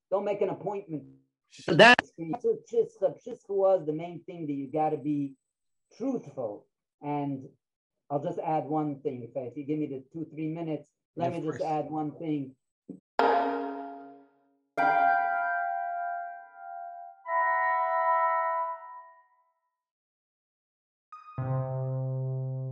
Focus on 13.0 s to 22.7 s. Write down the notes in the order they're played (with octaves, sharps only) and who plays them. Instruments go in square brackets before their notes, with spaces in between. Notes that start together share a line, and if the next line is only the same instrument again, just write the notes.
[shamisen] C#3 A#4
[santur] F5 G5 B5
[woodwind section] E5 F#5 A#5 B5
[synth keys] D#6
C3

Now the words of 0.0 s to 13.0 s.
Don't make an appointment. So that's what Chischa. Chischa was the main thing that you got to be truthful. And I'll just add one thing. If, I, if you give me the two three minutes, let yeah, me just course. add one thing.